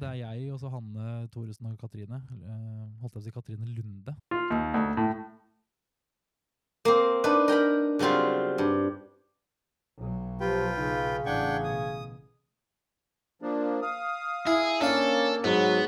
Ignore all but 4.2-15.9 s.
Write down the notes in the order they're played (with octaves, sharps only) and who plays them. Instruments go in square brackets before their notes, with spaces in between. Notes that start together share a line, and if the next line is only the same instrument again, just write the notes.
[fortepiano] F4
D#2
D2
A2
[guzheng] A#3 C4
D4 D#4 B4
A#4 G5 A#5 B5
C#3 F#3 G3 C4 F4
G2
[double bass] B1 F#3
[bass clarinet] F3 [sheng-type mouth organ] F4 B4 G5 [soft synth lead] G4
[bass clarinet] C#3 [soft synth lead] D#4
[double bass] A1 [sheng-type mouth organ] D4 F#5 G5 [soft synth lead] G#6
[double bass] B2 [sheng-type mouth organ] D#6
[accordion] F3 A#3 D4
F5 D#6
[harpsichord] E4 [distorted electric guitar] G#4
[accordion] A#3 [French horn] C#4 [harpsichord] D4 F5 [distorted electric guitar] A4
[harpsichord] G#2 [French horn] F#3 [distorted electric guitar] B3